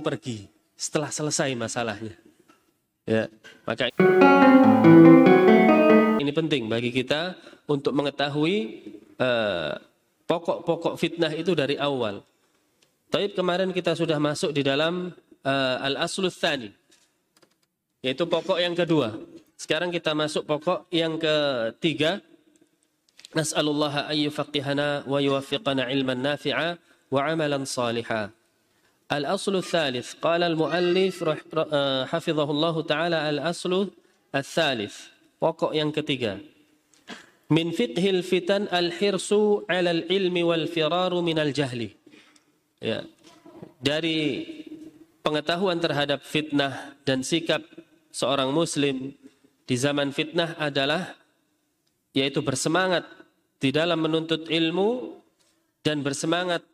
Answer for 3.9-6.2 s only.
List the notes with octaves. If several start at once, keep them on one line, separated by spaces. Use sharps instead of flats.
F#3
C#4
C4
A2
E3
C4
F#3
A3
D#4
A3